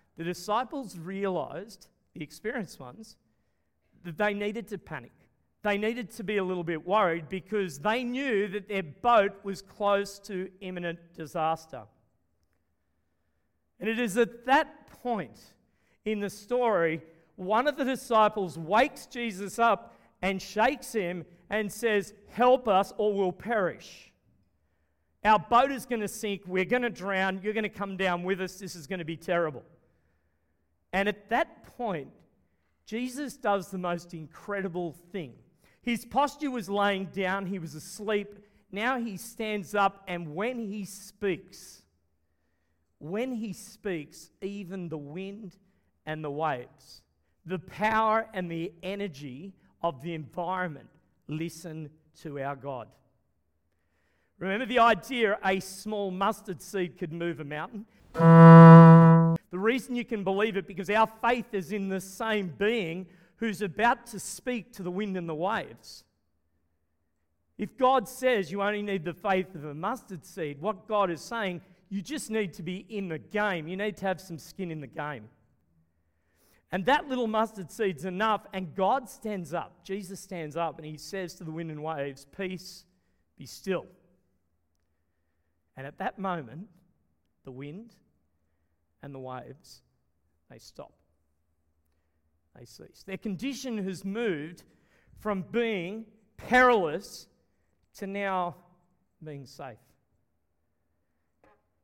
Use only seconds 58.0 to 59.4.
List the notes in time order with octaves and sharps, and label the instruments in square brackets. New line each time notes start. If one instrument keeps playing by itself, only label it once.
[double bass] E3